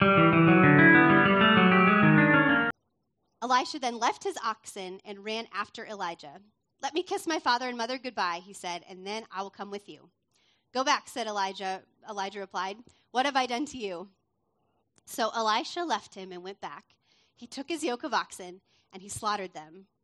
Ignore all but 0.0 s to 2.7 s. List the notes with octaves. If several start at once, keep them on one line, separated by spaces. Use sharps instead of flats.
G3
E3
E3
F#3
D3
E4
B3
G3
G3
A3
F#3
G4
G#3
D#3
D4
C#4
A#3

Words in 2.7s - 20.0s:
Elisha then left his oxen and ran after Elijah. Let me kiss my father and mother goodbye, he said, and then I will come with you. Go back, said Elijah. Elijah replied, What have I done to you? So Elisha left him and went back. He took his yoke of oxen and he slaughtered them.